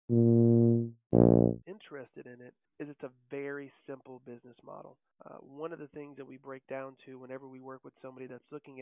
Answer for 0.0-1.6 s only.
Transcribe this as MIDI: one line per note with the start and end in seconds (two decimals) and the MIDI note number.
0.10 0.85 46
1.13 1.47 34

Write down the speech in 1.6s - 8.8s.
interested in it is it's a very simple business model. Uh, one of the things that we break down to whenever we work with somebody that's looking